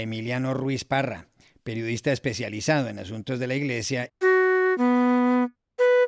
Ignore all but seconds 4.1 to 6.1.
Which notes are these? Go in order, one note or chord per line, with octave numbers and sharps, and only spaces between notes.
F#4
B3
B4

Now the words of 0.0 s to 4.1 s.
Emiliano Ruiz Parra, periodista especializado en asuntos de la Iglesia